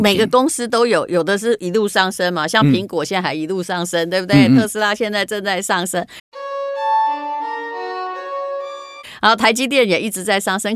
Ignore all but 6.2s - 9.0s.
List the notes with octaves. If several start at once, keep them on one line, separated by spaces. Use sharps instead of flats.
C#5
A5
D4
A#4
F#4
C#5
D6